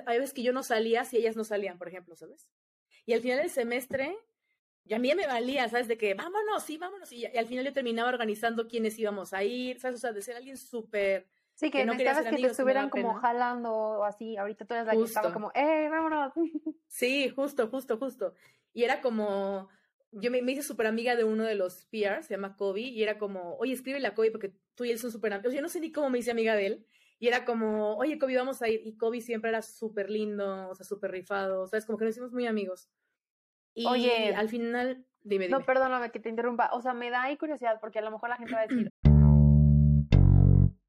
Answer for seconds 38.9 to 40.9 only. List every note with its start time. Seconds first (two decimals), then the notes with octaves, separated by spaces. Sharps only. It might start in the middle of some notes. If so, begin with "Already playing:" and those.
39.05 D2
40.12 F#1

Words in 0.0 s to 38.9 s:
hay veces que yo no salía si ellas no salían, por ejemplo, ¿sabes? Y al final del semestre, y a mí me valía, ¿sabes? De que vámonos, sí, vámonos, y, y al final yo terminaba organizando quiénes íbamos a ir, ¿sabes? O sea, de ser alguien súper Sí, que, no necesitabas que te estuvieran como jalando o así. Ahorita tú eres la que estaba como, ¡eh, vámonos! Sí, justo, justo, justo. Y era como, yo me, hice súper amiga de uno de los PRs, se llama Kobe, y era como, oye, escríbele a Kobe porque tú y él son súper amigos. Yo no sé ni cómo me hice amiga de él. Y era como, oye, Kobe, vamos a ir. Y Kobe siempre era súper lindo, o sea, súper rifado, o sea, es como que nos hicimos muy amigos. Y oye, al final, dime, dime. No, perdóname que te interrumpa. O sea, me da ahí curiosidad porque a lo mejor la gente va a decir,